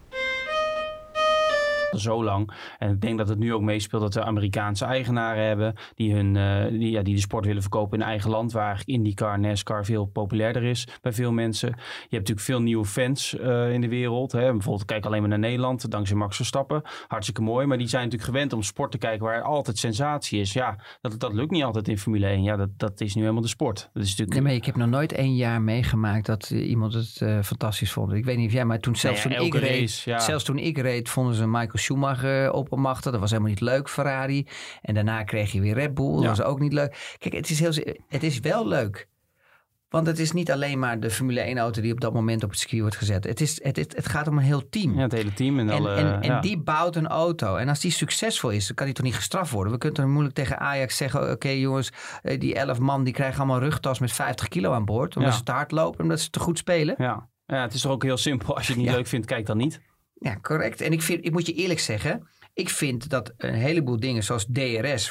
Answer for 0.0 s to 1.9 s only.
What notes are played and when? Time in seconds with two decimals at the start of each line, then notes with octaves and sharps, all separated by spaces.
0.13 C5
0.47 D#5
1.15 D#5
1.49 D5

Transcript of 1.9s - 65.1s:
al zo lang. En ik denk dat het nu ook meespeelt dat we Amerikaanse eigenaren hebben. Die, hun, eh, die, ja, die de sport willen verkopen in eigen land. Waar eigenlijk IndyCar, NASCAR veel populairder is bij veel mensen. Je hebt natuurlijk veel nieuwe fans eh, in de wereld. Hè. Bijvoorbeeld kijk alleen maar naar Nederland, dankzij Max Verstappen. Hartstikke mooi. Maar die zijn natuurlijk gewend om sport te kijken waar altijd sensatie is. Ja, dat, dat lukt niet altijd in Formule 1. Ja, dat, dat is nu helemaal de sport. Dat is natuurlijk... Nee, maar ik heb nog nooit één jaar meegemaakt dat iemand het eh, fantastisch vond. Ik weet niet of jij, maar toen zelfs Nee, toen ik reed, ja. zelfs toen ik reed, vonden ze Michael Schumacher eh, oppermachtig. Dat was helemaal niet leuk, Ferrari. En daarna kreeg je weer Red Bull. Dat Ja. was ook niet leuk. Kijk, het is, heel, het is wel leuk. Want het is niet alleen maar de Formule 1 auto die op dat moment op het circuit wordt gezet. Het, is, het, is, het gaat om een heel team. Ja, het hele team en, En, alle... en, die bouwt een auto. En als die succesvol is, dan kan die toch niet gestraft worden. We kunnen toch moeilijk tegen Ajax zeggen... oké jongens, eh, die 11 man die krijgen allemaal rugtas met 50 kilo aan boord. Omdat Ja. ze te hard lopen, omdat ze te goed spelen. Ja. Ja, het is toch ook heel simpel. Als je het niet Ja. leuk vindt, kijk dan niet. Ja, correct. En ik, vind, ik moet je eerlijk zeggen... ik vind dat een heleboel dingen zoals DRS...